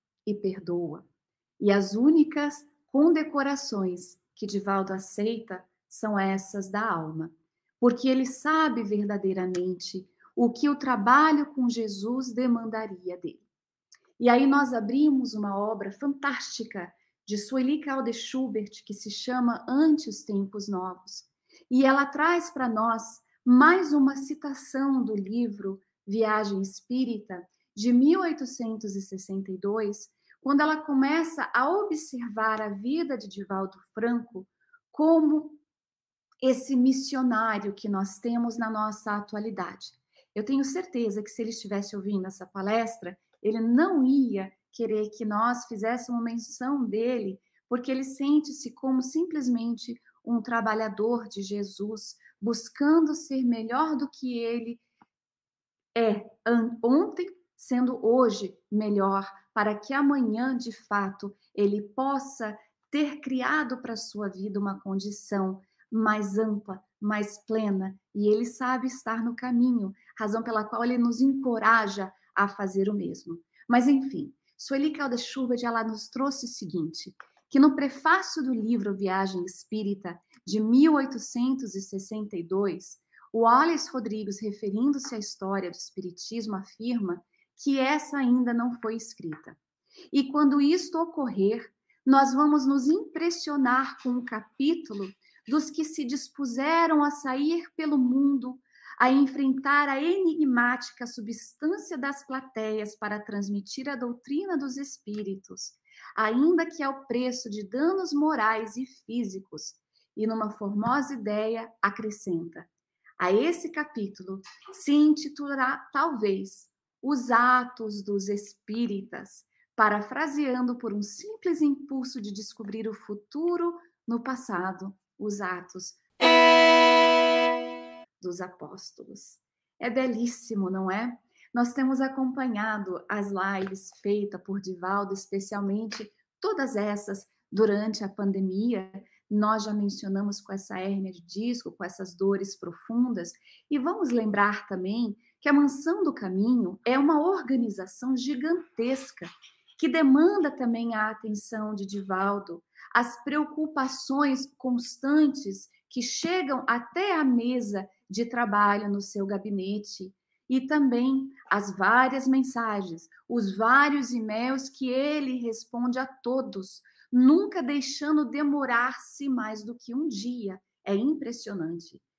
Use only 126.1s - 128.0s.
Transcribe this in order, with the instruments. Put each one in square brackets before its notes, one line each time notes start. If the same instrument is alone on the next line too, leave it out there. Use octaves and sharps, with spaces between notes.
[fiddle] B3 E4